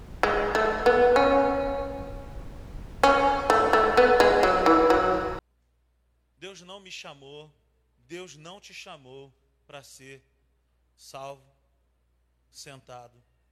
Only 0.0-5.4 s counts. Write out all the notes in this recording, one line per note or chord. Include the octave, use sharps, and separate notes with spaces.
G#3
A3
B3
C#4
C#4
A3
A3
B3
G#3
F#3
E3
F#3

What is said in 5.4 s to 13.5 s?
Deus não me chamou, Deus não te chamou para ser salvo, sentado